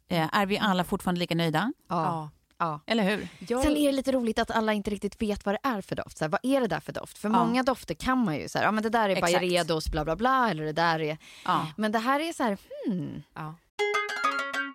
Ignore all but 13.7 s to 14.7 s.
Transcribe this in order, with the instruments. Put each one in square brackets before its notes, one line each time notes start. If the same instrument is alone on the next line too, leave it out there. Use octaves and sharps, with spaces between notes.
[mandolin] G#4
G#4 G6
G#4 G6
F6
C#4 D#6
F6
C#4
C#4 G6